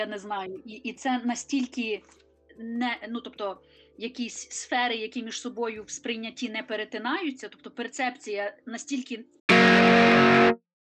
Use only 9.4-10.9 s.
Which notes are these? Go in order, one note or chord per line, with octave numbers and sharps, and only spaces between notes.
F#3 A#3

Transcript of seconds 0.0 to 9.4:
не знаю, і, і це настільки не ну тобто якісь сфери, які між собою в сприйнятті не перетинаються, тобто перцепція настільки